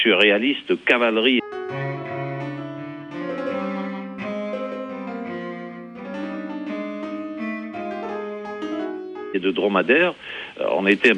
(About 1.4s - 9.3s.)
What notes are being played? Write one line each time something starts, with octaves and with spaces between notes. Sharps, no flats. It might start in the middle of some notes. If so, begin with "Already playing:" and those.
Already playing: G#4
F#4
C#3 F#4
F4
E4
C#3
F4
D4
E4
D3
F3 D4
C#4
C4
C#4
G3 C4
G#3
C4
C4
G3 B3
A#3
F3
G3 B3
C#4
D4
D#4
D4
D4
G#3 D4
D#4
A3
G#3 F4
G4
A4
G#4
G#4
D#4
E4
F#4
G#4